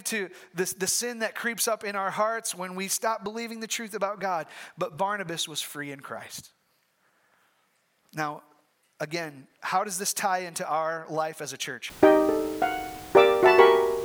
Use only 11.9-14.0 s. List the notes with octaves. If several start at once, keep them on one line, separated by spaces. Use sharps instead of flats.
D#4 G4 D#5 G5
A4
F5 F#5
G4 A#4 D5 F5 D6 E6
F#4 E5 A5 B5
G4 A#4 G#5 B5 C#6